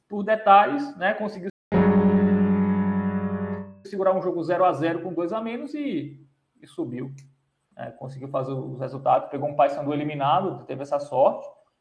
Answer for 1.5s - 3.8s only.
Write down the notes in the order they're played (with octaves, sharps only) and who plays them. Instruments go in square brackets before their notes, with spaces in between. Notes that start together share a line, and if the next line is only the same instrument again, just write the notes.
[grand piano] G2 F#3 G#3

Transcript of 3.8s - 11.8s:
segurar um jogo 0 a 0 com dois a menos e, e subiu. É, conseguiu fazer os resultados, pegou um Paysandu eliminado, teve essa sorte